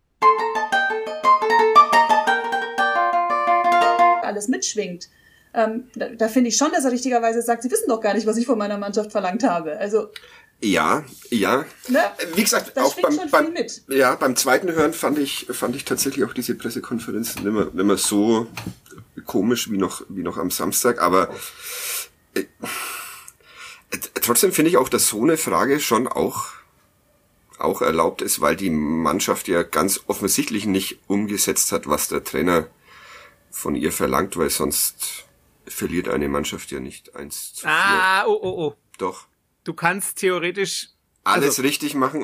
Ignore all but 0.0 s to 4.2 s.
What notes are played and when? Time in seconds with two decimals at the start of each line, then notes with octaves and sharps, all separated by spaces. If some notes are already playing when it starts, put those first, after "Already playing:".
0.22 A4 C6
0.38 A4 A#5
0.55 D#5 A5
0.72 D#5 G5
0.90 A4
1.07 D#5
1.24 D#5 C6
1.42 A4
1.50 A#5
1.59 A4
1.75 D#5 D6
1.93 D#5 A#5
2.09 D#5 A5
2.27 A#4 G5
2.44 A#4
2.52 G5
2.62 A#4
2.78 D5 G5
2.95 F4
3.13 F4
3.30 D5
3.47 F4
3.64 F4
3.72 F5
3.81 A#4 D#5
3.99 F4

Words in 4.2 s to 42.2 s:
alles mitschwingt, ähm, da, da finde ich schon, dass er richtigerweise sagt, sie wissen doch gar nicht, was ich von meiner Mannschaft verlangt habe. Also, Ja, ja. ne? Wie gesagt, Da auch beim, schon beim, viel mit. ja, beim zweiten Hören fand ich, fand ich tatsächlich auch diese Pressekonferenz nicht mehr, nicht mehr so komisch wie noch, wie noch am Samstag, aber äh, äh, trotzdem finde ich auch, dass so eine Frage schon auch, auch erlaubt ist, weil die Mannschaft ja ganz offensichtlich nicht umgesetzt hat, was der Trainer von ihr verlangt, weil sonst verliert eine Mannschaft ja nicht eins zu vier. Ah, oh, oh, oh. Doch. Du kannst theoretisch Alles Also, richtig machen